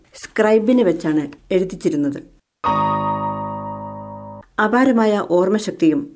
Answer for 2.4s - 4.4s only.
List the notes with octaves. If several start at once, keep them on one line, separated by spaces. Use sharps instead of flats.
G#1 A#5 C#6 D#6